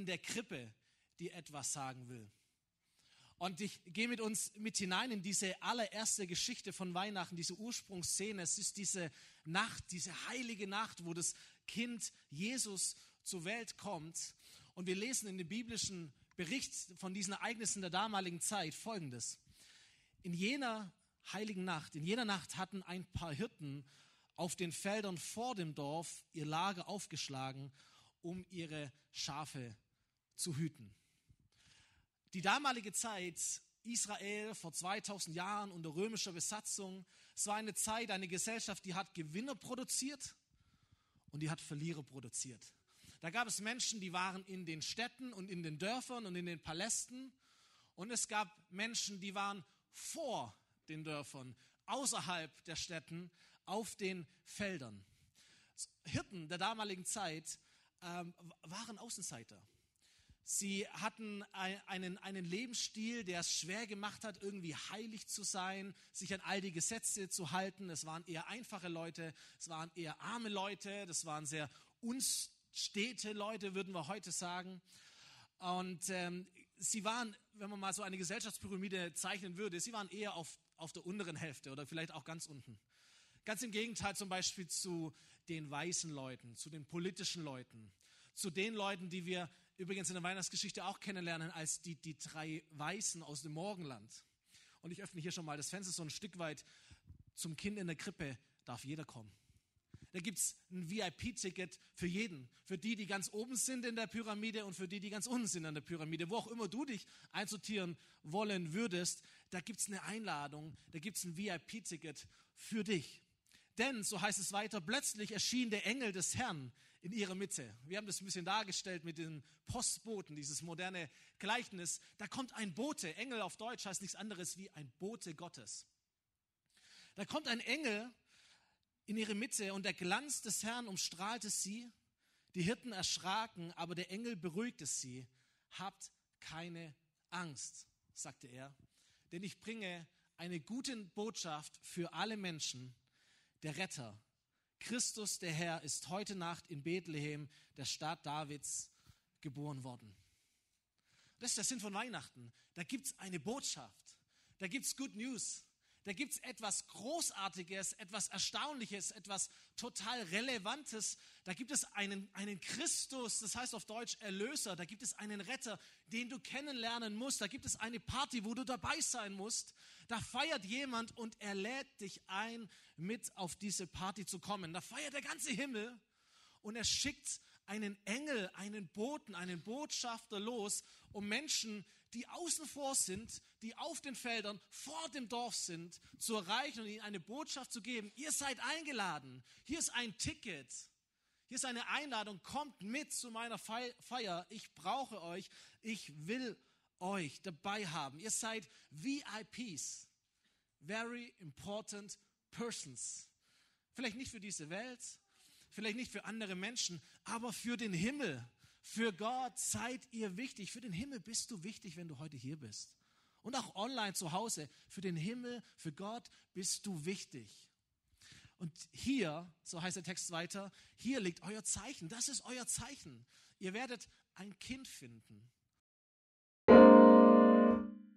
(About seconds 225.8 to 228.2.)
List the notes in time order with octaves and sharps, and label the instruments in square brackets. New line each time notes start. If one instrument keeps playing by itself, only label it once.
[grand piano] G#3 A#3 C4 D4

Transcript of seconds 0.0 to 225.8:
der Krippe dir etwas sagen will. Und ich gehe mit uns mit hinein in diese allererste Geschichte von Weihnachten, diese Ursprungsszene. Es ist diese Nacht, diese heilige Nacht, wo das Kind Jesus zur Welt kommt. Und wir lesen in dem biblischen Bericht von diesen Ereignissen der damaligen Zeit folgendes. In jener heiligen Nacht, in jener Nacht hatten ein paar Hirten auf den Feldern vor dem Dorf ihr Lager aufgeschlagen, um ihre Schafe zu hüten. Die damalige Zeit Israel vor 2000 Jahren unter römischer Besatzung, es war eine Zeit, eine Gesellschaft, die hat Gewinner produziert und die hat Verlierer produziert. Da gab es Menschen, die waren in den Städten und in den Dörfern und in den Palästen. Und es gab Menschen, die waren vor den Dörfern, außerhalb der Städten, auf den Feldern. Hirten der damaligen Zeit ähm, waren Außenseiter. Sie hatten einen, einen Lebensstil, der es schwer gemacht hat, irgendwie heilig zu sein, sich an all die Gesetze zu halten. Es waren eher einfache Leute, es waren eher arme Leute, das waren sehr uns Städte-Leute, würden wir heute sagen. Und ähm, sie waren, wenn man mal so eine Gesellschaftspyramide zeichnen würde, sie waren eher auf, auf der unteren Hälfte oder vielleicht auch ganz unten. Ganz im Gegenteil zum Beispiel zu den weißen Leuten, zu den politischen Leuten, zu den Leuten, die wir übrigens in der Weihnachtsgeschichte auch kennenlernen als die, die drei Weißen aus dem Morgenland. Und ich öffne hier schon mal das Fenster so ein Stück weit. Zum Kind in der Krippe darf jeder kommen. Da gibt es ein VIP-Ticket für jeden. Für die, die ganz oben sind in der Pyramide und für die, die ganz unten sind an der Pyramide. Wo auch immer du dich einsortieren wollen würdest, da gibt es eine Einladung, da gibt es ein VIP-Ticket für dich. Denn, so heißt es weiter, plötzlich erschien der Engel des Herrn in ihrer Mitte. Wir haben das ein bisschen dargestellt mit den Postboten, dieses moderne Gleichnis. Da kommt ein Bote. Engel auf Deutsch heißt nichts anderes wie ein Bote Gottes. Da kommt ein Engel in ihre Mitte und der Glanz des Herrn umstrahlte sie. Die Hirten erschraken, aber der Engel beruhigte sie. Habt keine Angst, sagte er, denn ich bringe eine gute Botschaft für alle Menschen. Der Retter, Christus der Herr, ist heute Nacht in Bethlehem, der Stadt Davids, geboren worden. Das ist der Sinn von Weihnachten. Da gibt es eine Botschaft. Da gibt es Good News. Da gibt es etwas Großartiges, etwas Erstaunliches, etwas total Relevantes. Da gibt es einen, einen Christus, das heißt auf Deutsch Erlöser. Da gibt es einen Retter, den du kennenlernen musst. Da gibt es eine Party, wo du dabei sein musst. Da feiert jemand und er lädt dich ein, mit auf diese Party zu kommen. Da feiert der ganze Himmel und er schickt einen Engel, einen Boten, einen Botschafter los, um Menschen, die außen vor sind, die auf den Feldern vor dem Dorf sind, zu erreichen und ihnen eine Botschaft zu geben. Ihr seid eingeladen. Hier ist ein Ticket. Hier ist eine Einladung. Kommt mit zu meiner Feier. Ich brauche euch. Ich will euch dabei haben. Ihr seid VIPs. Very important persons. Vielleicht nicht für diese Welt, vielleicht nicht für andere Menschen, aber für den Himmel. Für Gott seid ihr wichtig. Für den Himmel bist du wichtig, wenn du heute hier bist. Und auch online zu Hause. Für den Himmel, für Gott bist du wichtig. Und hier, so heißt der Text weiter, hier liegt euer Zeichen. Das ist euer Zeichen. Ihr werdet ein Kind finden,